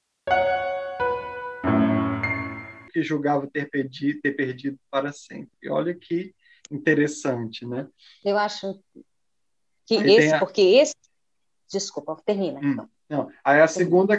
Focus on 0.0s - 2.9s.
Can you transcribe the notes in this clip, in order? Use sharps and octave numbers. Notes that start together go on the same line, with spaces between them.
C#5 F#5
B4
F#2 A2
C7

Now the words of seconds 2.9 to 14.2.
que julgava ter perdido, ter perdido para sempre. Olha que interessante, né? Eu acho que Aí esse, a... porque esse. Desculpa, termina. Hum, então. Não. Aí a segunda